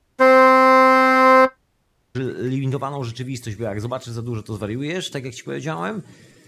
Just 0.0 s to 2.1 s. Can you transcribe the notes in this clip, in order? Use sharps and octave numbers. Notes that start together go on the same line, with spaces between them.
C4 C5